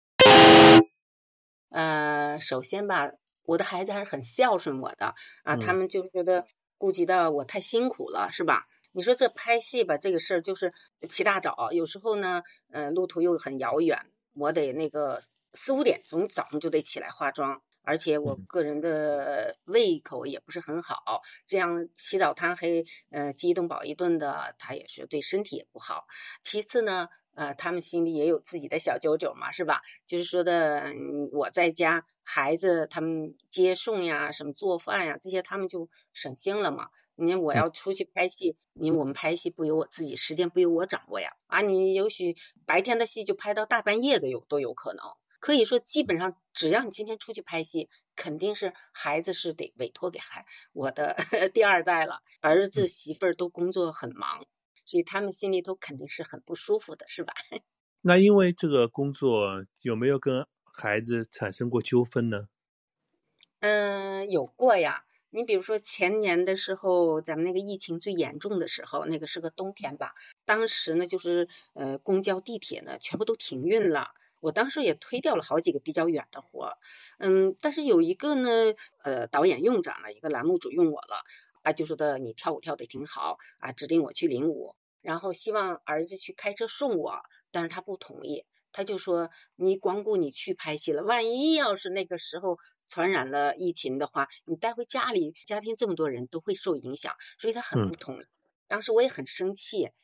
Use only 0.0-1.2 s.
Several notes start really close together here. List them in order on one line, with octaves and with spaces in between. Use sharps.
C5 G#4 G5 E4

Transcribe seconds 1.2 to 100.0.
呃，首先吧，我的孩子还是很孝顺我的啊，他们就觉得顾及到我太辛苦了，是吧？你说这拍戏吧，这个事儿就是起大早，有时候呢，呃，路途又很遥远，我得那个四五点钟早上就得起来化妆，而且我个人的胃口也不是很好，这样起早贪黑，呃，饥一顿饱一顿的，他也是对身体也不好。其次呢，呃，他们心里也有自己的小九九嘛，是吧？就是说的，我在家，孩子他们接送呀，什么做饭呀，这些他们就省心了嘛。你我要出去拍戏，你我们拍戏不由我自己，时间不由我掌握呀。啊，你也许白天的戏就拍到大半夜的有都有可能。可以说，基本上只要你今天出去拍戏，肯定是孩子是得委托给孩我的第二代了。儿子媳妇儿都工作很忙，所以他们心里头肯定是很不舒服的，是吧？那因为这个工作有没有跟孩子产生过纠纷呢？嗯，有过呀。你比如说前年的时候，咱们那个疫情最严重的时候，那个是个冬天吧。当时呢，就是呃公交、地铁呢全部都停运了。我当时也推掉了好几个比较远的活，嗯，但是有一个呢，呃，导演用上了，一个栏目组用我了，啊，就说的你跳舞跳的挺好啊，指定我去领舞，然后希望儿子去开车送我，但是他不同意。他就说：“你光顾你去拍戏了，万一要是那个时候传染了疫情的话，你带回家里，家庭这么多人都会受影响。”所以他很不同意。当时我也很生气。